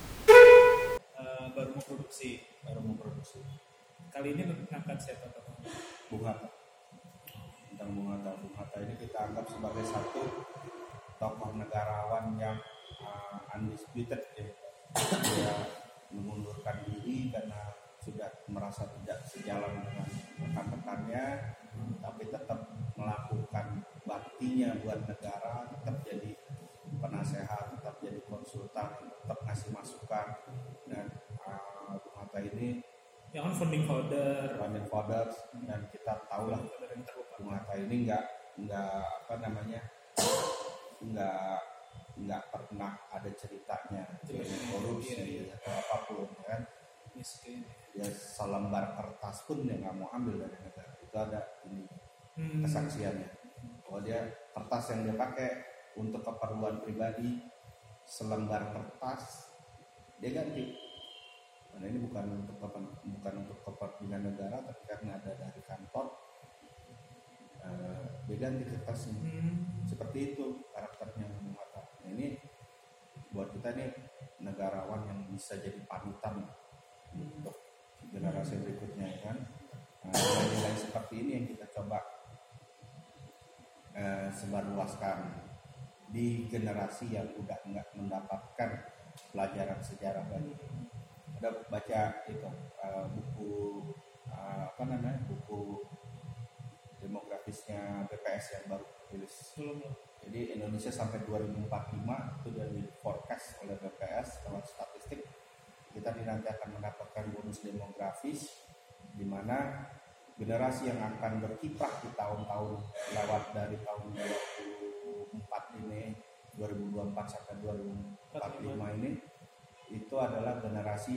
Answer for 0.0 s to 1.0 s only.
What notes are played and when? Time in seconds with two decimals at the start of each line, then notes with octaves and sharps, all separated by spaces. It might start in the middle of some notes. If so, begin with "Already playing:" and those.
0.28 A4
0.33 B4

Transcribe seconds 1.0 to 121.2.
Eh, baru mau produksi. Baru mau produksi. Kali ini ngangkat siapa tokohnya Bung Hatta. Tentang Bung Hatta. Bung Hatta ini kita anggap sebagai satu tokoh negarawan yang uh, undisputed ya. Dia mengundurkan diri karena sudah merasa tidak sejalan dengan rekan-rekannya tapi tetap melakukan baktinya buat negara tetap jadi penasehat tetap jadi konsultan tetap ngasih masukan dan uh, Bung Hatta ini yang kan founding father Founding Fathers dan kita tahu lah Bung Hatta ini nggak nggak apa namanya nggak nggak pernah ada ceritanya Cerita. mengenai korupsi Iya, iya. atau apa pun kan miskin ya selembar kertas pun dia nggak mau ambil dari negara itu ada ini Hmm. kesaksiannya bahwa dia kertas yang dia pakai untuk keperluan pribadi selembar kertas dia ganti karena ini bukan untuk kepen- bukan untuk kepentingan negara tapi karena ada dari kantor eh, dia ganti kertasnya Hmm. seperti itu karakternya Hatta. Nah, ini buat kita nih negarawan yang bisa jadi panutan untuk generasi berikutnya ya kan. Nah, nilai-nilai seperti ini yang kita coba eh, sebarluaskan di generasi yang udah nggak mendapatkan pelajaran sejarah baru. Ada baca itu eh, buku eh, apa namanya buku demografisnya BPS yang baru rilis. Jadi Indonesia sampai 2045 itu dari forecast oleh BPS kalau statistik kita nanti akan mendapatkan bonus demografis di mana generasi yang akan berkiprah di tahun-tahun lewat dari tahun 2004 ini 2024 sampai 2045 ini itu adalah generasi